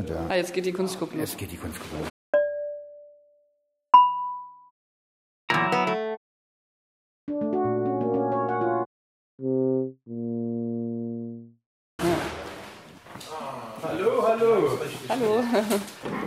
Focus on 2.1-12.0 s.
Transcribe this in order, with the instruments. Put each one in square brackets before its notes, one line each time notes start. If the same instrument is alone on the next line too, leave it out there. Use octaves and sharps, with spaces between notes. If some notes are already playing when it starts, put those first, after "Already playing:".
[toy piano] D5
B5
[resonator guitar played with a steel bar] E2 A#2 [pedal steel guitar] F#3 E4 A#5
[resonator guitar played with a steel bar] B3
A3
[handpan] D4
A3
F#4
A#2
C#4
A#3
C#4
C#5
F#5
F4
[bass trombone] C3
A#2